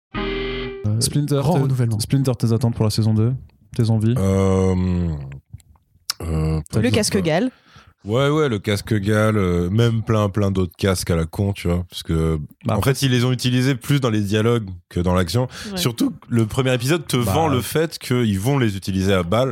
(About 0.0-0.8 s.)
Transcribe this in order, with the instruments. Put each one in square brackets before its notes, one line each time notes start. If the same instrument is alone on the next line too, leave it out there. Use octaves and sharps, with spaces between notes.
[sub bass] F1 [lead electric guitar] B2 G#4 [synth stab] G#3 D#4 [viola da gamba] G4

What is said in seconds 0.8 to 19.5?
euh, Splinter, renouvellement. Splinter, tes attentes pour la saison 2 Tes envies Euh, euh, Le casque Gal. Ouais, ouais, le casque Gal, euh, même plein, plein d'autres casques à la con, tu vois. Parce que, Bah, en fait, ils les ont utilisés plus dans les dialogues que dans l'action. Ouais. Surtout, le premier épisode te Bah, vend le fait qu'ils vont les utiliser à balle.